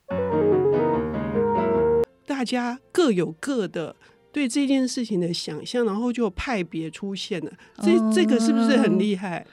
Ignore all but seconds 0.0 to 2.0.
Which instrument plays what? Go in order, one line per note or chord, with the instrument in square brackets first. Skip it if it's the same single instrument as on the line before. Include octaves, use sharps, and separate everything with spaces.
[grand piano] F#2 [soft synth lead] C#5
[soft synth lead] B4
[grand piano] D#3 A#3 D#4 [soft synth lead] A#4
[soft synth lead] G#4
[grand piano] C#3 [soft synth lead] F#4
[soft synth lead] G#4
[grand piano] E3 B3 D#4
[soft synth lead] A#4
[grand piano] D#2
C#3 G#3 D#4
[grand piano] G#2 [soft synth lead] A#4
[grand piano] F#3 A#3 E4
D#2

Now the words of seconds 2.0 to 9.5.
大家各有各的。对这件事情的想象，然后就派别出现了。这、嗯、这个是不是很厉害？